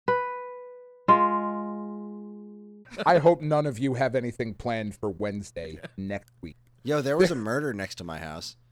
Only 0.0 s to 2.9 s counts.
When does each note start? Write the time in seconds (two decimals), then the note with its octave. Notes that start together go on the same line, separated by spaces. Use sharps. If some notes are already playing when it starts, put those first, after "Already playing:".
0.08 B4
1.08 G#3 F4